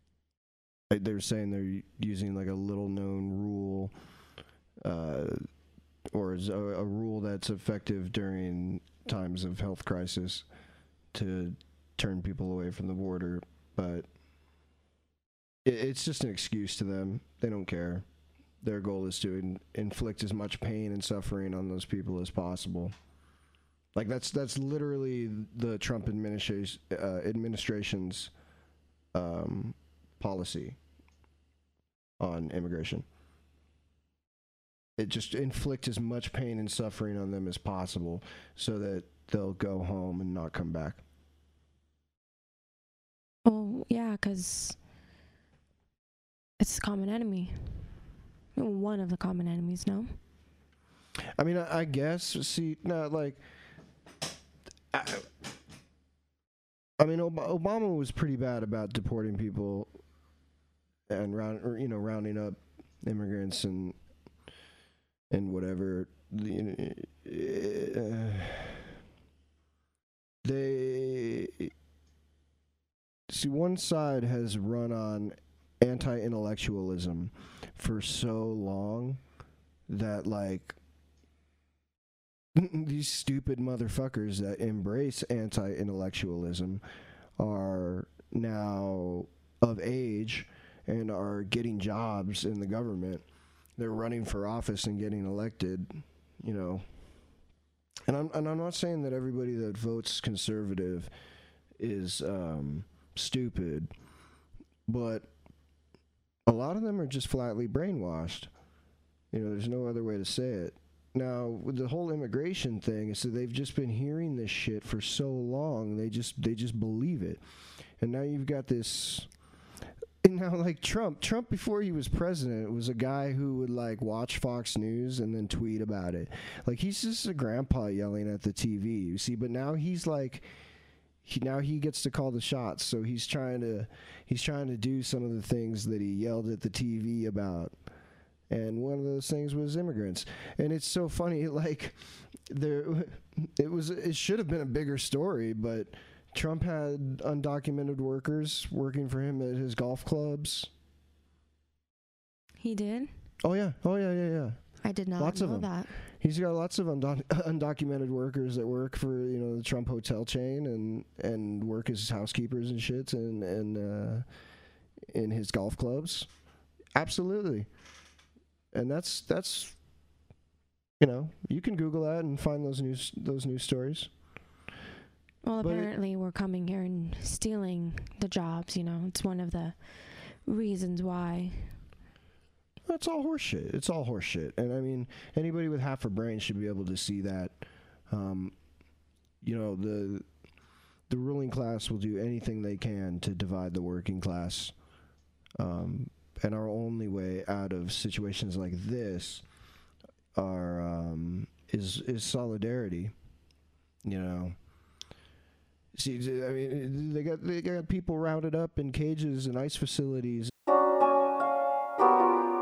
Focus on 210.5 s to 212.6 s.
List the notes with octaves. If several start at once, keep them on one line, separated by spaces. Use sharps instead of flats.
C#4 D4 F#4 A#5
C#4 G#5 A5
F5
B3 F#4 G4 A#4
F4